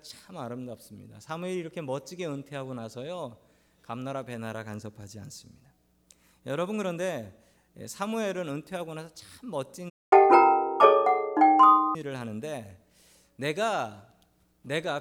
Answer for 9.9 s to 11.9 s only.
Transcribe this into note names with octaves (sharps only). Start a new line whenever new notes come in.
G4 A4 D#5 F#5 G5 A5
C#4 F4 A#4 B4 G5 A#5
G#4 A4 C#5 D#5 A5 D6
F#5
D#4 G5
C6 D#6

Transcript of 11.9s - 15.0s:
일을 하는데 내가 내가